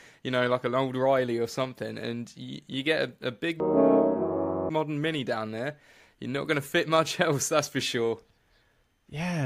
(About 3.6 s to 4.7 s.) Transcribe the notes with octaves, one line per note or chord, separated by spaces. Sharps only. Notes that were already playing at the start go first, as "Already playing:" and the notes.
Already playing: D#2 D#3 F#3
A3 C#4
F#2 E3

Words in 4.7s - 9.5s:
modern Mini down there, you're not going to fit much else, that's for sure. yeah,